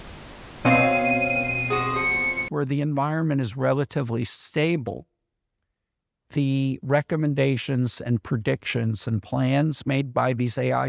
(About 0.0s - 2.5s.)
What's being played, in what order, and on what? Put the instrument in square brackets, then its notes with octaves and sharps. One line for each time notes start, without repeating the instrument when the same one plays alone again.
[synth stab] B2 C4 C7 [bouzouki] C#4 F5 [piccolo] D#7
[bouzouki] G#3 F#4 [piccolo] D#6
[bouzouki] F3 [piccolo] C#7